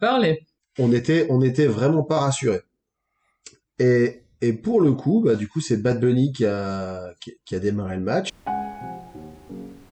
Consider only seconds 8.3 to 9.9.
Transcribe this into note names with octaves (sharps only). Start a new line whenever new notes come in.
C#2 F#5 G#5
C3 F3
D#2
C#3 F#3 A#3 C#4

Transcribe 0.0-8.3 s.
parler? on était, on était vraiment pas rassurés. Et, et pour le coup, bah, du coup, c'est Bad Bunny qui a, qui, qui a démarré le match.